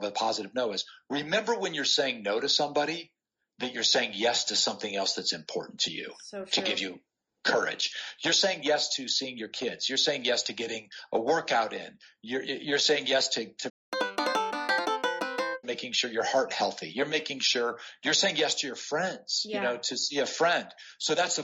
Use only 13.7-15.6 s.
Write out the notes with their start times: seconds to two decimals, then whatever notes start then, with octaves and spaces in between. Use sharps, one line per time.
13.93 C5
14.00 G3 B4
14.18 B3 D4 D5
14.26 C5
14.35 G3 A4
14.53 B3 D4
14.69 F3 G4
14.78 F4
14.87 C4 A4
15.04 F3 B4
15.21 C4 B4
15.38 E3 C5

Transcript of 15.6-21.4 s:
making sure your heart healthy. You're making sure you're saying yes to your friends, yeah. you know, to see a friend. So that's the